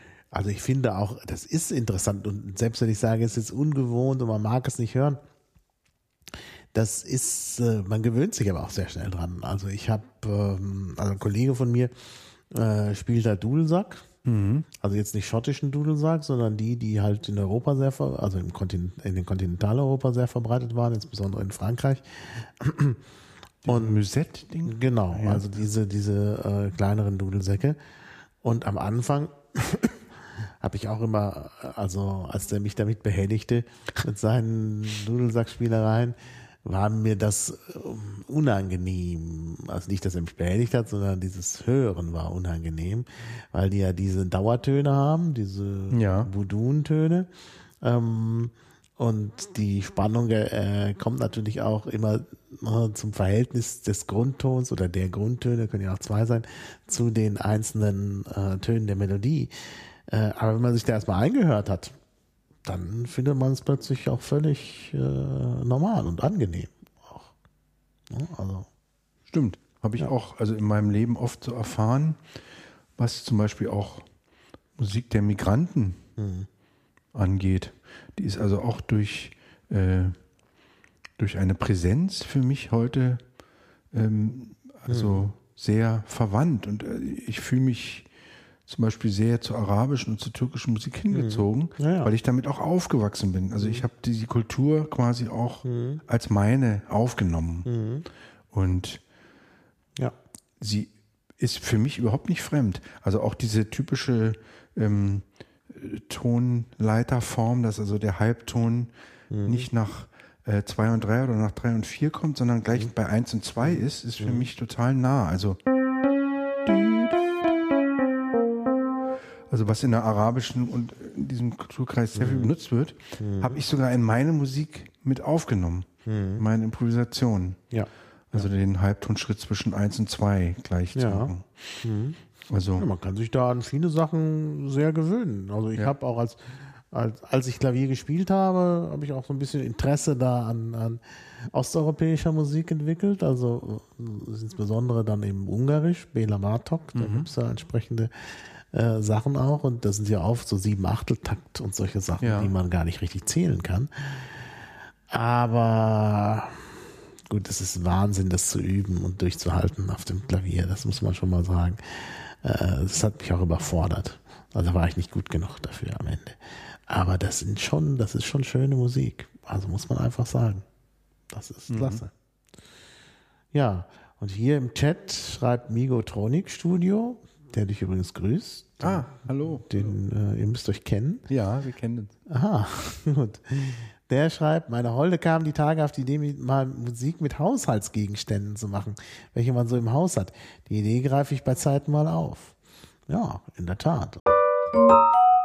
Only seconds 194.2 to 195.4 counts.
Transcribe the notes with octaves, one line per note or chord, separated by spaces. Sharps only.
B4 D5 D6
A#3 C#5 C6
A#5 D#6 E6
F#5